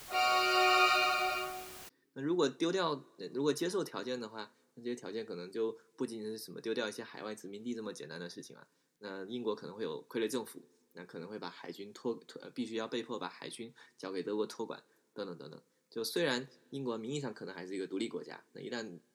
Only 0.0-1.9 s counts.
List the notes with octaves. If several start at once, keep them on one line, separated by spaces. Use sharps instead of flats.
F#4 D#5 F#5 D#6 F6 D7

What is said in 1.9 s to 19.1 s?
那如果丢掉，如果接受条件的话，那这些条件可能就不仅仅是什么丢掉一些海外殖民地这么简单的事情啊。那英国可能会有傀儡政府，那可能会把海军托托，呃必须要被迫把海军交给德国托管，等等等等。就虽然英国名义上可能还是一个独立国家，那一旦